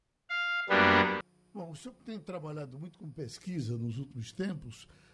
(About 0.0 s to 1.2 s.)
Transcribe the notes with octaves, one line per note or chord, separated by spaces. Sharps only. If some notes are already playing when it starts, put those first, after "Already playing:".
F5
F#2 G3 A#3 B3 D4